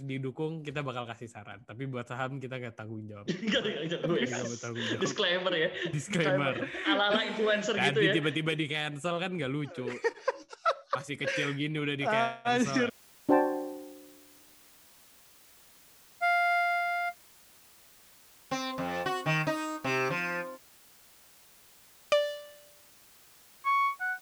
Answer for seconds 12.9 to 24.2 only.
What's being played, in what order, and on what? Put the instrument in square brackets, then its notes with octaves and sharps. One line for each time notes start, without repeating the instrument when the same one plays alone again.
[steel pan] D4 F#4 C5 G5 A5
[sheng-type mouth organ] F5
[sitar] C4
F2
F#4
D#3
D#4
C3
F3
[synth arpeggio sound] D5
[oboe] C#6
F#5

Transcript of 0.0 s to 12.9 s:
didukung, kita bakal kasih saran. Tapi buat saham kita nggak tanggung jawab. Nggak bertanggung jawab. disclaimer ya Disclaimer. ala-ala influencer gitu ya tiba-tiba di cancel kan nggak lucu. Masih kecil gini udah di cancel.